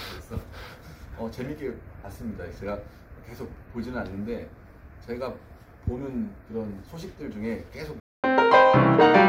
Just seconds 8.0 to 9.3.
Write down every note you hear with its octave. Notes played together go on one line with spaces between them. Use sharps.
C4
A#4
C5 D#5 G5 B5 C6
C2 C#3 E3
A#3 D#4 F#5 A#5
F#3 G3 D5 F5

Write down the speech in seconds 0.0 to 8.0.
그래서 어, 재밌게 봤습니다. 제가 계속 보지는 않는데 제가 보는 그런 소식들 중에 계속